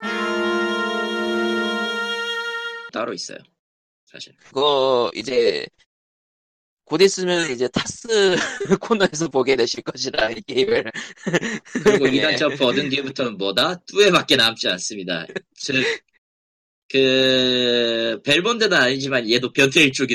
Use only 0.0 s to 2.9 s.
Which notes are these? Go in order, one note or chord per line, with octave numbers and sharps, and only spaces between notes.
G#3 A3 F4 A#4